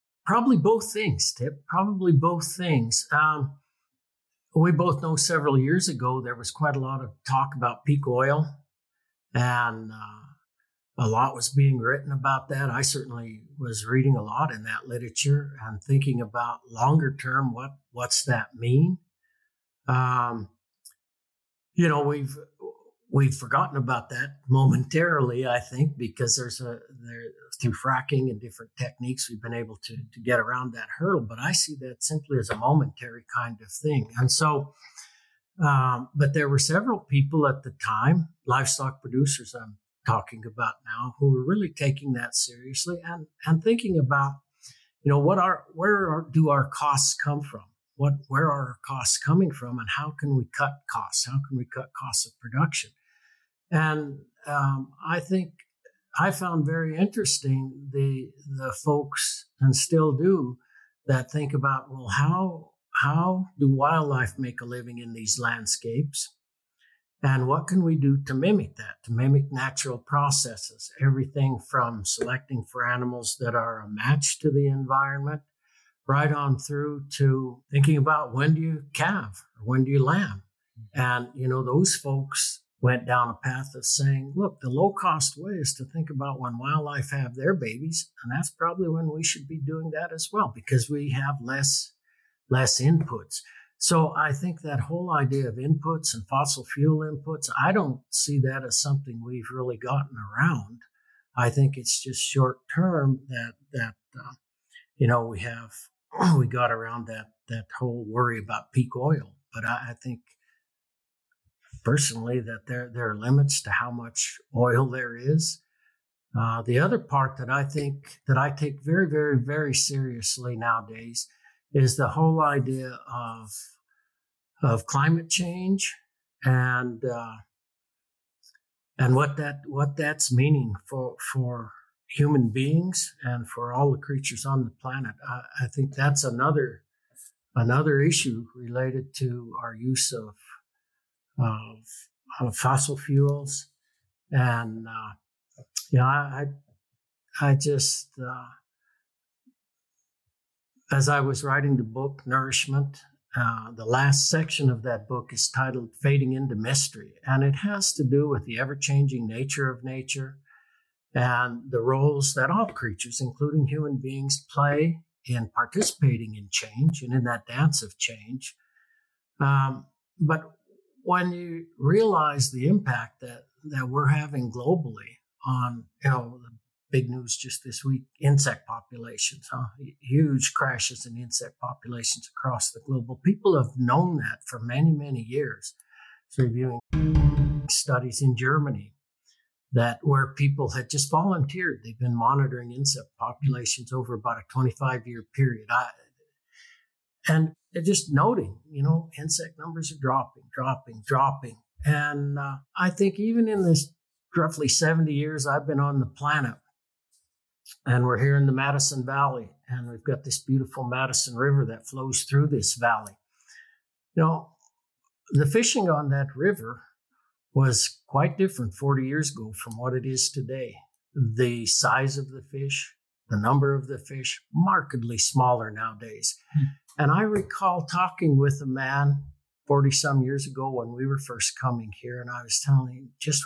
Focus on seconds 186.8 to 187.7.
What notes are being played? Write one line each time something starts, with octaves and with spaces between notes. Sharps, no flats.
D#3
D3
D3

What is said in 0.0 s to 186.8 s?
Probably both things, Tip. Probably both things. Um, we both know several years ago there was quite a lot of talk about peak oil, and uh, a lot was being written about that. I certainly was reading a lot in that literature and thinking about longer term what what's that mean. Um, you know, we've we've forgotten about that momentarily, I think, because there's a there through fracking and different techniques we've been able to to get around that hurdle. But I see that simply as a momentary kind of thing. And so, um, but there were several people at the time, livestock producers I'm talking about now, who were really taking that seriously and and thinking about, you know, what are where are, do our costs come from? What, where are our costs coming from and how can we cut costs? How can we cut costs of production? And um, I think I found very interesting the the folks and still do that think about well how how do wildlife make a living in these landscapes? And what can we do to mimic that to mimic natural processes? Everything from selecting for animals that are a match to the environment right on through to thinking about when do you calve or when do you lamb? And you know those folks went down a path of saying, look, the low cost way is to think about when wildlife have their babies. And that's probably when we should be doing that as well, because we have less, less inputs. So I think that whole idea of inputs and fossil fuel inputs, I don't see that as something we've really gotten around. I think it's just short term that, that, uh, you know, we have, we got around that, that whole worry about peak oil. But I, I think personally that there there are limits to how much oil there is. Uh, the other part that I think that I take very, very, very seriously nowadays is the whole idea of of climate change and uh, and what that what that's meaning for for human beings and for all the creatures on the planet. I, I think that's another another issue related to our use of of, of fossil fuels. And, uh, you know, I, I just, uh, as I was writing the book, Nourishment, uh, the last section of that book is titled Fading into Mystery, and it has to do with the ever changing nature of nature and the roles that all creatures, including human beings, play in participating in change and in that dance of change. Um, but when you realize the impact that that we're having globally on you know the big news just this week insect populations, huh? Huge crashes in insect populations across the globe. People have known that for many, many years. Reviewing